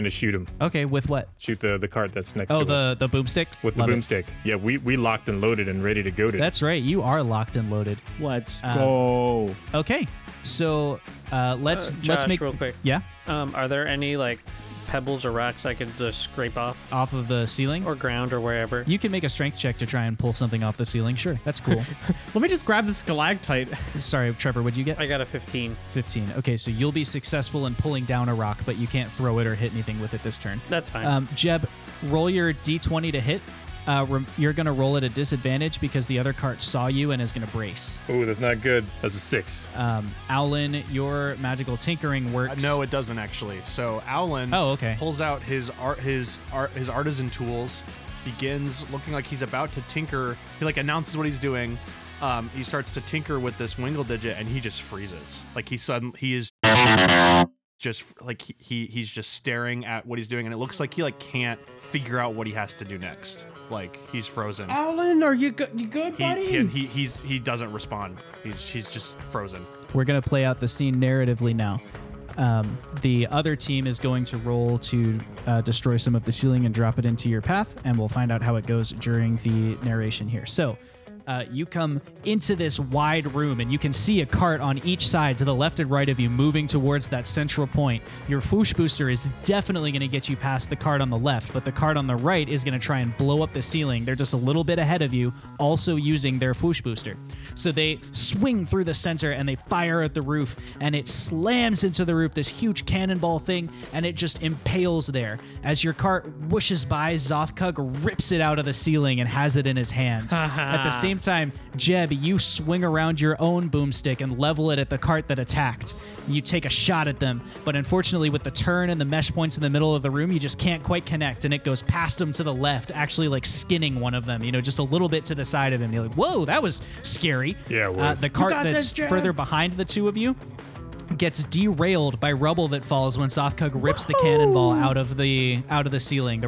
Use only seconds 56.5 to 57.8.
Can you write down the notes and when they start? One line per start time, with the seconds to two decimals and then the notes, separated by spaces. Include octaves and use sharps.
56.64 A2
56.75 B2
56.86 A2
56.97 F#2
57.08 F2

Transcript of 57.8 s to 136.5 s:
just like he, he he's just staring at what he's doing, and it looks like he like can't figure out what he has to do next. Like he's frozen. Alan, are you good? You good, He, buddy? he, he he's he doesn't respond. He's he's just frozen. We're going to play out the scene narratively now. Um, the other team is going to roll to uh, destroy some of the ceiling and drop it into your path, and we'll find out how it goes during the narration here. So, uh, you come into this wide room, and you can see a cart on each side to the left and right of you moving towards that central point. Your Fwoosh booster is definitely going to get you past the cart on the left, but the cart on the right is going to try and blow up the ceiling. They're just a little bit ahead of you, also using their Fwoosh booster. So they swing through the center and they fire at the roof, and it slams into the roof, this huge cannonball thing, and it just impales there. As your cart whooshes by, Zothkug rips it out of the ceiling and has it in his hand. at the same time, Jeb, you swing around your own boomstick and level it at the cart that attacked. You take a shot at them, but unfortunately, with the turn and the mesh points in the middle of the room, you just can't quite connect, and it goes past him to the left, actually like skinning one of them, you know, just a little bit to the side of him. You're like, whoa, that was scary. Yeah, it was. Uh, the cart that's this, further behind the two of you gets derailed by rubble that falls when Zothkug rips the cannonball out of the out of the ceiling. The